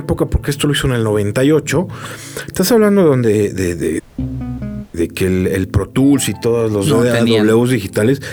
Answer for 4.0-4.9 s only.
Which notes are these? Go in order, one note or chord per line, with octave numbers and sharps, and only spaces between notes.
C2 B2 C4
B3
G#3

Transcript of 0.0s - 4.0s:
época, porque esto lo hizo en el 98. Estás hablando donde de, de-